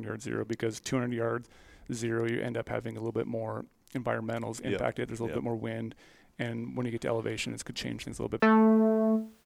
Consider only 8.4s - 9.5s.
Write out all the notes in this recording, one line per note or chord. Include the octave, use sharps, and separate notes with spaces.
A3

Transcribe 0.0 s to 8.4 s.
yard zero because two hundred yards zero you end up having a little bit more environmentals Yep. impacted. There's a little Yep. bit more wind, and when you get to elevation, it could change things a little bit.